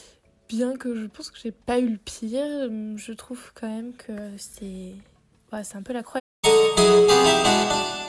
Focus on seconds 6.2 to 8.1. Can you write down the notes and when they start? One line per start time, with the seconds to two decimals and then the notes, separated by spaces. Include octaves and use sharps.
6.44 D3 D#5 A#5 C#6
6.77 F#3 E4 G#4 D#5
7.08 B3 C4 G4 G#4
7.24 D#4 E4 G4 E5
7.44 B2 G#3 D4 E4 F#4
7.70 D4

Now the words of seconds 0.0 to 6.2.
Bien que je pense que j'ai pas eu le pire, je trouve quand même que c'est un peu la croix